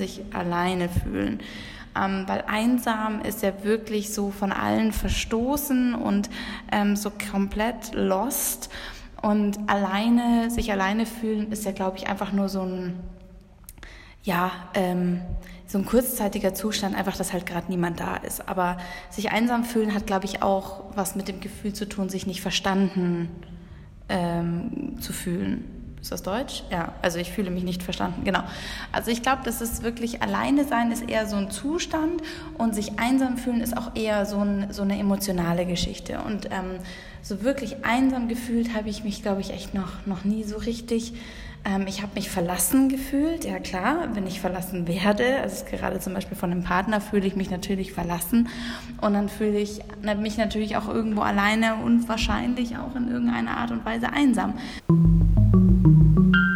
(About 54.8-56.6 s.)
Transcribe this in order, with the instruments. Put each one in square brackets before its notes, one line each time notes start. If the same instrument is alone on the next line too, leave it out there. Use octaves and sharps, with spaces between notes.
[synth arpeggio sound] E3
G1
G1
G#2
F#3
A1
D#3
A1
F#3
F6 G6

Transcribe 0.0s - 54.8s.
sich alleine fühlen. Ähm, weil einsam ist ja wirklich so von allen verstoßen und ähm, so komplett lost. Und alleine, sich alleine fühlen, ist ja, glaube ich, einfach nur so ein, ja, ähm, so ein kurzzeitiger Zustand, einfach, dass halt gerade niemand da ist. Aber sich einsam fühlen hat, glaube ich, auch was mit dem Gefühl zu tun, sich nicht verstanden ähm, zu fühlen. Ist das Deutsch? Ja, also ich fühle mich nicht verstanden, genau. Also ich glaube, das ist wirklich alleine sein ist eher so ein Zustand und sich einsam fühlen ist auch eher so, ein, so eine emotionale Geschichte. Und ähm, so wirklich einsam gefühlt habe ich mich, glaube ich, echt noch, noch nie so richtig. Ähm, ich habe mich verlassen gefühlt, ja klar, wenn ich verlassen werde, also gerade zum Beispiel von einem Partner, fühle ich mich natürlich verlassen und dann fühle ich mich natürlich auch irgendwo alleine und wahrscheinlich auch in irgendeiner Art und Weise einsam,